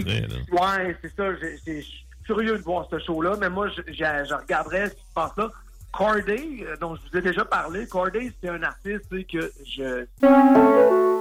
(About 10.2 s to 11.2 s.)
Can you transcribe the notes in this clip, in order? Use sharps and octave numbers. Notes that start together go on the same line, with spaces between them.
C4 C#4
A3
B4
F#4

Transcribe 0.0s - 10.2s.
attrait. Là. Ouais, c'est ça. Je curieux de voir ce show-là, mais moi, je, je, regarderais ce qui se passe là. Corday, euh, dont je vous ai déjà parlé, Corday, c'est un artiste que je.